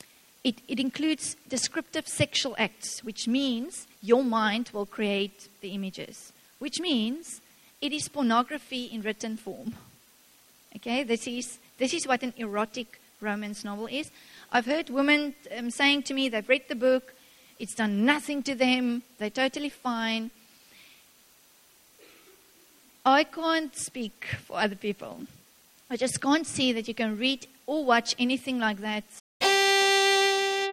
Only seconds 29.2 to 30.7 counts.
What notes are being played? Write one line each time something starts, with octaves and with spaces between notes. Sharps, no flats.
G4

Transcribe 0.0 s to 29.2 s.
it, it includes descriptive sexual acts, which means your mind will create the images, which means it is pornography in written form. Okay, this is This is what an erotic romance novel is. I've heard women um, saying to me they've read the book, it's done nothing to them, they're totally fine. I can't speak for other people. I just can't see that you can read or watch anything like that